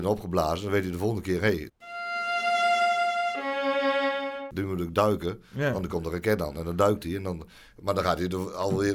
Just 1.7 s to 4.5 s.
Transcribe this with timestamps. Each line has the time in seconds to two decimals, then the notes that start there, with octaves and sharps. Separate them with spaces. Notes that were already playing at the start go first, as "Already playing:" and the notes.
1.86 F5
3.40 C#4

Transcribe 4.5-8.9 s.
nu moet ik duiken. Ja. Want dan komt er een ken aan en dan duikt hij. En dan, maar dan gaat hij er alweer